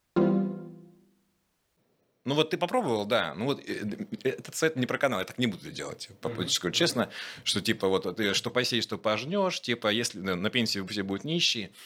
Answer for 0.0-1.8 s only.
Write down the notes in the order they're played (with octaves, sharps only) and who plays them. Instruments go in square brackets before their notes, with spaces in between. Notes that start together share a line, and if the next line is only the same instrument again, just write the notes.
[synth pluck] E3 G3 B3 C4 F4